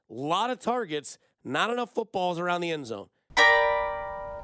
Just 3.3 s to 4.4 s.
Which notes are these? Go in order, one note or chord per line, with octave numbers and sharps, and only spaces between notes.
A#4 D5 G5 B5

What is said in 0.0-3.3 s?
A lot of targets, not enough footballs around the end zone.